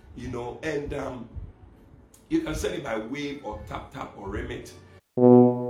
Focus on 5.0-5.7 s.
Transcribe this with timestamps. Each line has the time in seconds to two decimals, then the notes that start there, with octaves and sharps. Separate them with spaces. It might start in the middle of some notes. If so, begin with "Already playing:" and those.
5.17 B2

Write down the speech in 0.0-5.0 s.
you know, and um, you can send it by Wave or Tap Tap or Remit